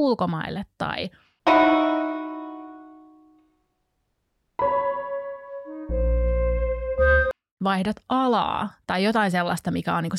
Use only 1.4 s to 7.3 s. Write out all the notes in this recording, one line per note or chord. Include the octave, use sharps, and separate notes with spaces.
D#4 E4 F#4
C#5 B5
D#4
A#1 C5
D2 C5 D#6